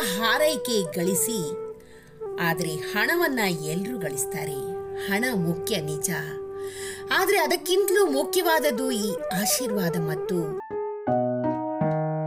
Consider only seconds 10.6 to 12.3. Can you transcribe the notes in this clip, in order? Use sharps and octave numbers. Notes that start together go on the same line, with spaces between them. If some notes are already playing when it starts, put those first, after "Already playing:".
Already playing: A5
G#4
B2 D#5 F#5
D#4
D#3